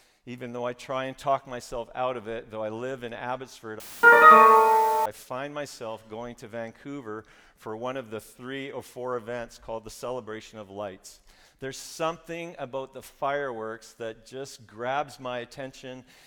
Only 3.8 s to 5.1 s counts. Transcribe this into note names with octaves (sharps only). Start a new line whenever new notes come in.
A#4
D5
D#5
A3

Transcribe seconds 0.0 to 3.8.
even though I try and talk myself out of it, though I live in Abbotsford,